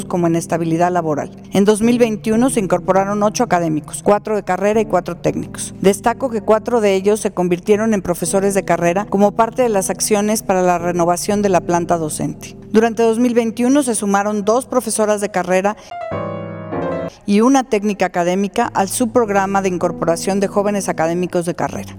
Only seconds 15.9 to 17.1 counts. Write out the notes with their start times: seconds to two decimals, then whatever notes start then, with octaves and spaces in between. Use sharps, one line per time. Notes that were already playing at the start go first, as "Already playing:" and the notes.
15.91 F5
16.01 E5
16.11 G#2 E3 G3 C#5
16.72 F2 E3 G3 C#4 F4 A#4
16.82 C5
16.92 E5